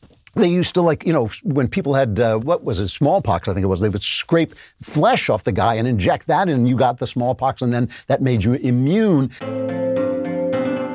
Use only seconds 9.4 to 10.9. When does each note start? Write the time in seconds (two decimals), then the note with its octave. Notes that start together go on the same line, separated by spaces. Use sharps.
9.41 A2 C4
9.69 F3
9.96 G2
10.25 F3
10.53 B2 C4
10.65 D4
10.76 C4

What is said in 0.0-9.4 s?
they used to like you know when people had uh, what was it smallpox I think it was they would scrape flesh off the guy and inject that and you got the smallpox and then that made you immune.